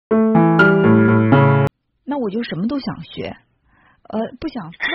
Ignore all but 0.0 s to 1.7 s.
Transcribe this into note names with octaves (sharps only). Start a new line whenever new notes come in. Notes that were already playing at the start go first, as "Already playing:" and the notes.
A3
E3
G3 F6
A2
A2
C#3